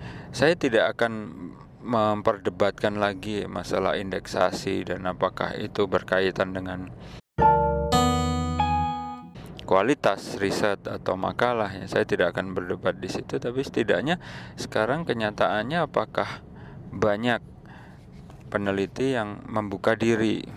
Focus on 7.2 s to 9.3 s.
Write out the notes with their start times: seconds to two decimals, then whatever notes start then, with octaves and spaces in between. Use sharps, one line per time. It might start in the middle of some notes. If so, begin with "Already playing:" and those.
7.38 C#2 E3 C#4 A#4 D5 A5
7.92 E2 D#3 B3 C#4
8.60 G#5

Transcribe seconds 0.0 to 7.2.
saya tidak akan memperdebatkan lagi masalah indeksasi dan apakah itu berkaitan dengan